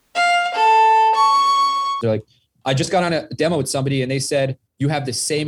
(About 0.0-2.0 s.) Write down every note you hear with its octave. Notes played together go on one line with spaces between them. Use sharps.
F5
A4
C#6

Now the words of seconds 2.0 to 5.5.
They're like, I just got on a demo with somebody and they said, you have the same